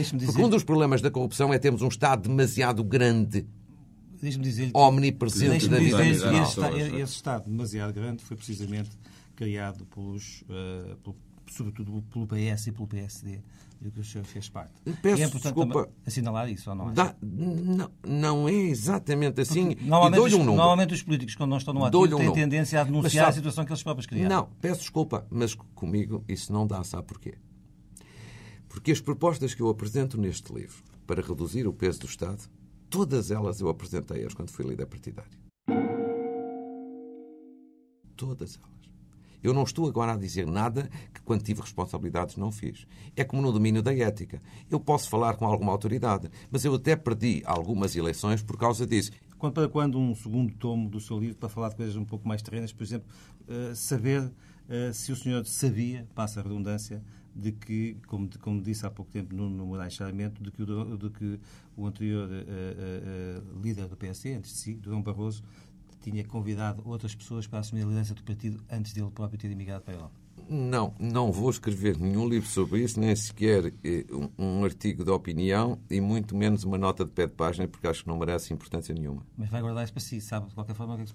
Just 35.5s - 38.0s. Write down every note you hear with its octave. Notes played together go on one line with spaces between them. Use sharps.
C4 D#4 A#4 F5 F#5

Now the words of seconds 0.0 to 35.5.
Dizer- Porque um dos problemas da corrupção é termos um Estado demasiado grande, Deixe-me dizer omnipresente da vida dizer que nacional. esse, esse Estado demasiado grande foi precisamente criado pelos, eh, pelo- sobretudo pelo PS e pelo PSD, do que o senhor fez parte. Peço e é importante desculpa. assinalar isso, ou não é? Dá- não, não é exatamente assim. E Normalmente, os, um número. normalmente os políticos, quando não estão no ativo, um têm tendência a Mas denunciar sabe- a situação que eles próprios criaram. Não, peço desculpa, mas comigo isso não dá, sabe porquê? Porque as propostas que eu apresento neste livro para reduzir o peso do Estado, todas elas eu apresentei-as quando fui líder partidário.